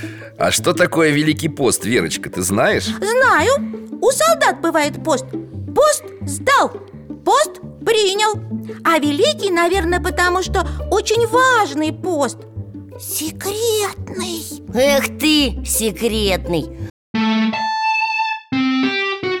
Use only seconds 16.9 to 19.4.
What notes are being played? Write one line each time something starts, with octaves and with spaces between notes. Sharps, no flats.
A3
A5
C4
G4
F#4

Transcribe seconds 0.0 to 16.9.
А что такое Великий пост, Верочка, ты знаешь? Знаю, у солдат бывает пост. Пост сдал, пост принял. А великий, наверное, потому что очень важный пост. Секретный. Эх ты, секретный.